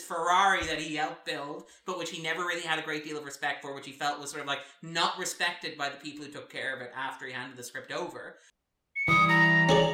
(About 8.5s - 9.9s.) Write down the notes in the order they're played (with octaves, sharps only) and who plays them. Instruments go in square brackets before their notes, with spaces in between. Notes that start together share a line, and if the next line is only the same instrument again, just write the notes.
[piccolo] C#7
[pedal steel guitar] E3 G3 E4 [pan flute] D#6
[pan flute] A#5 [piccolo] A#6
[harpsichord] C#4 G#4 D5 [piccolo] F#7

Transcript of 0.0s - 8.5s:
Ferrari that he helped build, but which he never really had a great deal of respect for, which he felt was sort of like not respected by the people who took care of it after he handed the script over.